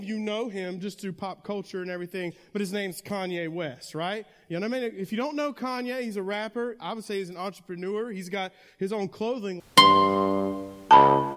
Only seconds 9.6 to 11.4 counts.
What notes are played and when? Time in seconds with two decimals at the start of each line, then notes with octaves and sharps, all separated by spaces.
9.77 G2 C6
10.91 C#2 A5 B5